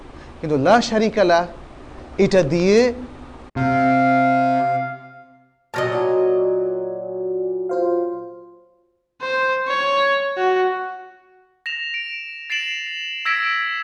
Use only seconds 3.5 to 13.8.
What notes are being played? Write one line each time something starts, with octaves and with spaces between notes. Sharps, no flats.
C3 F5
A#2 F#3 D#5 A5 F6 A#6
F#4 D5
F4 C5 F5
C5
C#5
F#4
A#6 E7 F7
D7
A6 C7 D7 E7 F#7
E6 G#6 A#6 B6 D7 E7